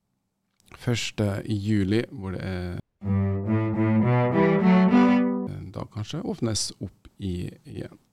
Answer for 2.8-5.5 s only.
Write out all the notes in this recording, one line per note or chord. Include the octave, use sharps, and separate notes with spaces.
G2
A2
A2
B2
E3 G3
F#3 A3
G3 B3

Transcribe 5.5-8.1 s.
da kanskje åpnes opp i, igjen.